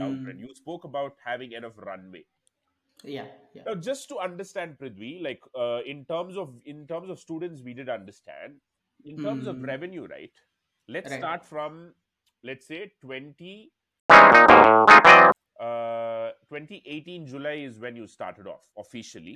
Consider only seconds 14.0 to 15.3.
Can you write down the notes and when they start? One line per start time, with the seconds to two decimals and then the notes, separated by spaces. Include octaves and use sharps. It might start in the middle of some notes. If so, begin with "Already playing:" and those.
14.10 E3 G3 G#3 C4 C#4 D#4
14.32 A#2 D#4
14.48 D#2 G#2 B2 A#3
14.64 A2
14.88 G#3 A3 C4 D#4 F4
15.05 E3 F#3 C4 D5 D#5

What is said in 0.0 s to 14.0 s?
downtrend, you spoke about having enough runway. Yeah. Yeah. Now, just to understand, Prudhvi, like uh, in terms of in terms of students, we did understand. In terms of Mm. revenue, right? Let's Right. start from let's say 20